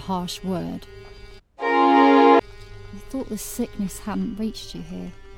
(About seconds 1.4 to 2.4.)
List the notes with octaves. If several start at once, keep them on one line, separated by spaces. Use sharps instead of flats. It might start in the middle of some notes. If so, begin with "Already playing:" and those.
C#4 F4 G#4 A#4
A#4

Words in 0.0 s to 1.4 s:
harsh word.